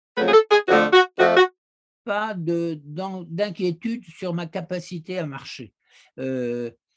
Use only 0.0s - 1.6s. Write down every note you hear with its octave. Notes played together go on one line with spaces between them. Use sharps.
F2 C#3 F#3 A3 B4
G#4
A4
G#4
F2 D3 F3 A3 F#4
F#4
F2 F3 A3 F#4
F#4